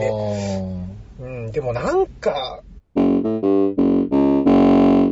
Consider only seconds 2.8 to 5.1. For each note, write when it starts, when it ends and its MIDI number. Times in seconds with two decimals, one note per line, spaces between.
2.96 3.18 30
3.24 3.37 45
3.43 3.67 43
3.77 4.02 30
4.12 4.40 37
4.45 5.08 30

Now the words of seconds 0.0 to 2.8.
で。うん、でもなんか、